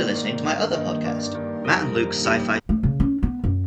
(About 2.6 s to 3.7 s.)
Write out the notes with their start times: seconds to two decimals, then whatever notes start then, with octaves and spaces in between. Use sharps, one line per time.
2.69 A3
2.83 C#3
3.00 C#4
3.23 B3
3.44 F#2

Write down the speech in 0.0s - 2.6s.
listening to my other podcast, Matt and Luke's Sci-Fi